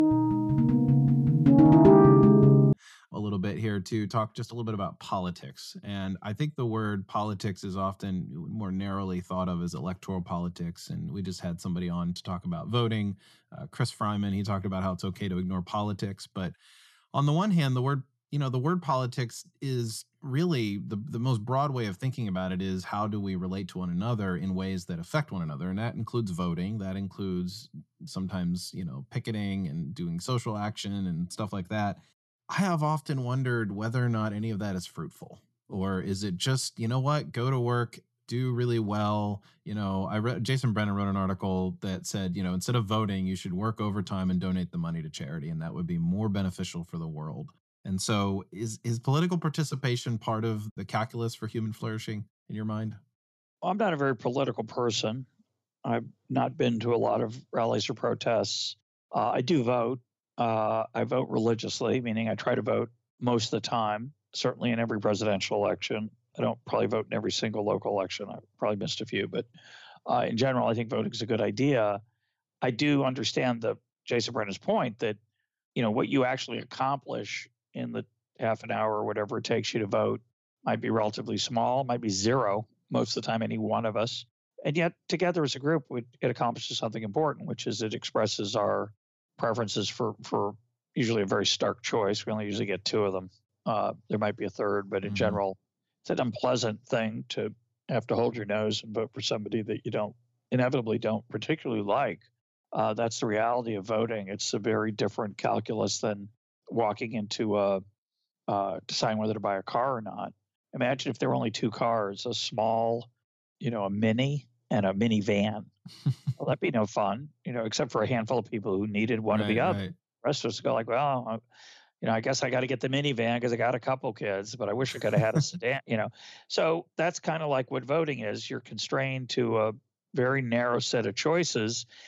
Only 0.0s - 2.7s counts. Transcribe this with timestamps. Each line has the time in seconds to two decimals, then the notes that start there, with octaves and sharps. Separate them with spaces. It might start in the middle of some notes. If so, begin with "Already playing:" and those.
Already playing: D#4
0.11 B2
0.31 G#3
0.49 C#3
0.58 A#3
0.69 G#3 B3
0.88 C#3
1.08 A#3
1.27 D#3
1.46 A#3 C#4
1.59 D#4
1.66 D#3
1.72 E4
1.85 G#3 G4
2.04 C#3
2.23 G#3
2.43 C#3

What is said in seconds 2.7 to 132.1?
a little bit here to talk just a little bit about politics. And I think the word politics is often more narrowly thought of as electoral politics. And we just had somebody on to talk about voting. Uh, Chris Freiman, he talked about how it's okay to ignore politics. But on the one hand, the word you know the word politics is really the, the most broad way of thinking about it is how do we relate to one another in ways that affect one another and that includes voting that includes sometimes you know picketing and doing social action and stuff like that i have often wondered whether or not any of that is fruitful or is it just you know what go to work do really well you know i read jason brennan wrote an article that said you know instead of voting you should work overtime and donate the money to charity and that would be more beneficial for the world and so, is is political participation part of the calculus for human flourishing in your mind? Well, I'm not a very political person. I've not been to a lot of rallies or protests. Uh, I do vote. Uh, I vote religiously, meaning I try to vote most of the time. Certainly in every presidential election. I don't probably vote in every single local election. I've probably missed a few, but uh, in general, I think voting is a good idea. I do understand the Jason Brennan's point that you know what you actually accomplish in the half an hour or whatever it takes you to vote might be relatively small, might be zero most of the time, any one of us. And yet, together as a group, it accomplishes something important, which is it expresses our preferences for, for usually a very stark choice. We only usually get two of them. Uh, there might be a third, but in mm-hmm. general, it's an unpleasant thing to have to hold your nose and vote for somebody that you don't inevitably don't particularly like. Uh, that's the reality of voting. It's a very different calculus than walking into a uh, deciding whether to buy a car or not. Imagine if there were only two cars, a small, you know, a mini and a minivan. well, that'd be no fun, you know, except for a handful of people who needed one right, or the other. Right. The rest of us go like, well, you know, I guess I got to get the minivan because I got a couple kids, but I wish I could have had a sedan, you know. So that's kind of like what voting is. You're constrained to a very narrow set of choices,